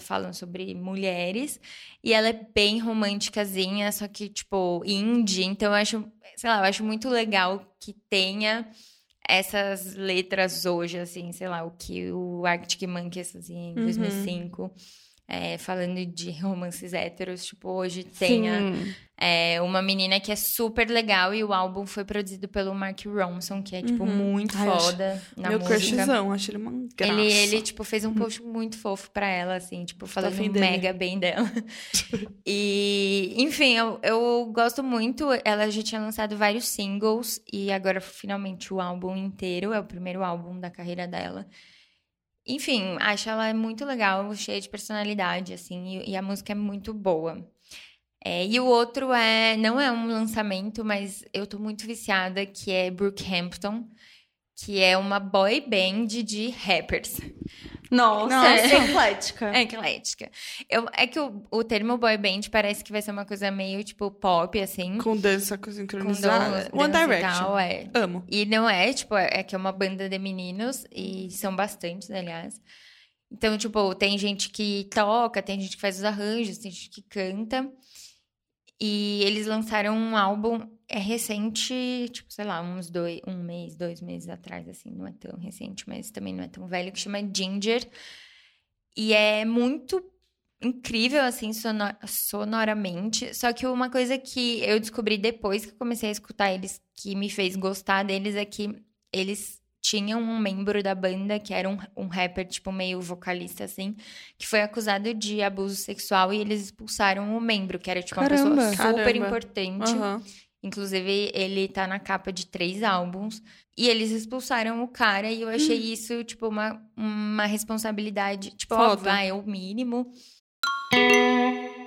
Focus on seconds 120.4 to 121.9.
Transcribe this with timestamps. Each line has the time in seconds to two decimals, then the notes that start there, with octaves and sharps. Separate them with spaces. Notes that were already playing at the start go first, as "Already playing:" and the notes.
120.63 C#6 F6
120.93 B3 G#4 C#7
121.10 G#4 C7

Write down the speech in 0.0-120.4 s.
falam sobre mulheres. E ela é bem românticazinha, só que tipo indie. Então eu acho, sei lá, eu acho muito legal que tenha essas letras hoje, assim, sei lá, o que o Arctic Monkeys fazia em uhum. 2005 é, falando de romances héteros, tipo, hoje tem é, uma menina que é super legal e o álbum foi produzido pelo Mark Ronson, que é, tipo, uhum. muito Ai, foda acho... na Meu música. crushzão, acho ele uma graça. Ele, ele, tipo, fez um post muito fofo pra ela, assim, tipo, falando mega bem dela. e, enfim, eu, eu gosto muito. Ela já tinha lançado vários singles e agora, finalmente, o álbum inteiro. É o primeiro álbum da carreira dela. Enfim, acho ela muito legal, cheia de personalidade, assim, e, e a música é muito boa. É, e o outro é, não é um lançamento, mas eu tô muito viciada, que é Brookhampton, que é uma boy band de rappers. Nossa, Nossa. é eclética. É eclética. Eu, é que o, o termo boy band parece que vai ser uma coisa meio, tipo, pop, assim. Com dança sincronizada. Com One Direction. Tal, é. Amo. E não é, tipo, é, é que é uma banda de meninos, e são bastantes, aliás. Então, tipo, tem gente que toca, tem gente que faz os arranjos, tem gente que canta. E eles lançaram um álbum é recente, tipo, sei lá, uns dois, um mês, dois meses atrás, assim, não é tão recente, mas também não é tão velho, que chama Ginger. E é muito incrível, assim, sonor sonoramente. Só que uma coisa que eu descobri depois que comecei a escutar eles, que me fez gostar deles, é que eles tinham um membro da banda que era um, um rapper, tipo, meio vocalista, assim, que foi acusado de abuso sexual e eles expulsaram o membro, que era, tipo, Caramba. uma pessoa super Caramba. importante. Uhum. Inclusive, ele tá na capa de três álbuns. E eles expulsaram o cara e eu achei hum. isso, tipo, uma, uma responsabilidade. Tipo, ó, vai, é o mínimo.